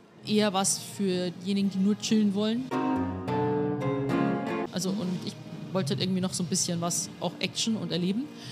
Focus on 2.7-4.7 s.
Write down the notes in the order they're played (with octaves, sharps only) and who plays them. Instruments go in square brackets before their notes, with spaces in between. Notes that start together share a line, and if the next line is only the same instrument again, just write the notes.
[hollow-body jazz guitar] C4 D#4 F#4 A#4
F#2
B1 D3 A4 A5
C#2 C#3 C5
F3 G#3 A#3 C4 C#4 F4
A3 C#4 F4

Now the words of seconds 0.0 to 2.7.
eher was für diejenigen, die nur chillen wollen.